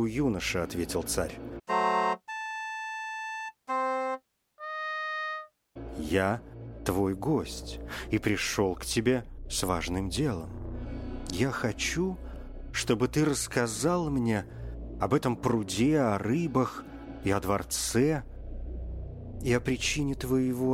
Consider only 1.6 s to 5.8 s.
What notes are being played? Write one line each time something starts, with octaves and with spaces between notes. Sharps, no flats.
F#3 A3 C5 A#5
A5
C4 C5
D#5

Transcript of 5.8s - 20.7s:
«Я твой гость и пришел к тебе с важным делом. Я хочу, чтобы ты рассказал мне об этом пруде, о рыбах и о дворце, и о причине твоего